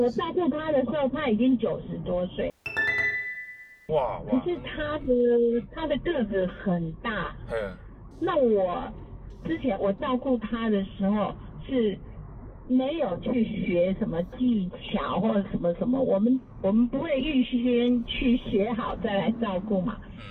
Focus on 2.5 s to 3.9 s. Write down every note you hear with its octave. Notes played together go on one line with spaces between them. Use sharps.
E7
A6
B6
B6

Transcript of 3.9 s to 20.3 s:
哇哇。可是他的他的个子很大。嗯。那我之前我照顾他的时候是没有去学什么技巧或者什么什么，我们我们不会预先去学好再来照顾嘛。